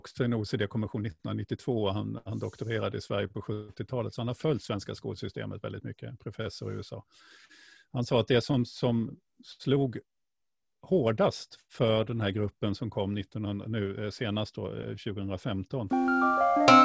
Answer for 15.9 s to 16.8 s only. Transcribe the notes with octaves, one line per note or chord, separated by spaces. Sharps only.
C4 F4 G5
F6
D#5 G5 D6
C#5 F5
D4 D#5
C4 F6 C#7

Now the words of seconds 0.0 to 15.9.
också i en OECD-kommission 1992 och han, han doktorerade i Sverige på 70-talet. Så han har följt svenska skolsystemet väldigt mycket, professor i USA. Han sa att det som, som slog hårdast för den här gruppen som kom 1900, nu, eh, senast då, eh, 2015